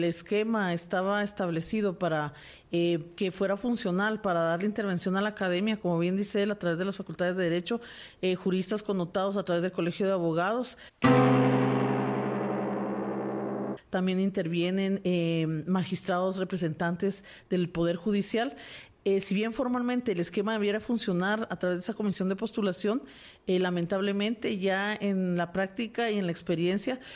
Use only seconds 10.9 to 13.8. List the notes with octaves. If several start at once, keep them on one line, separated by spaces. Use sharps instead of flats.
C2 C3 G#3 B3 G4